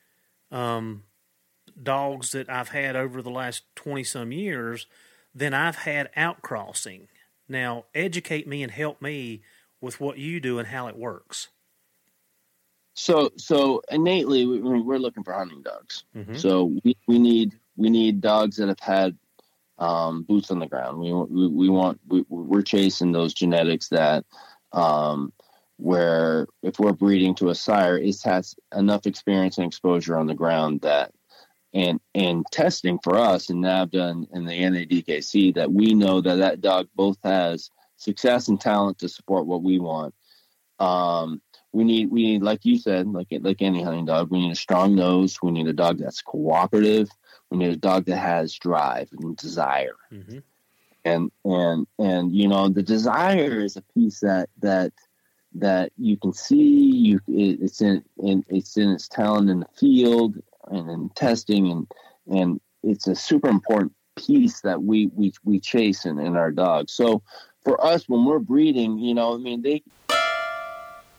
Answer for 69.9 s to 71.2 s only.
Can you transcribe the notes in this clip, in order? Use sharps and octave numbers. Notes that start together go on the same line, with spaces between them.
D5 E5 F5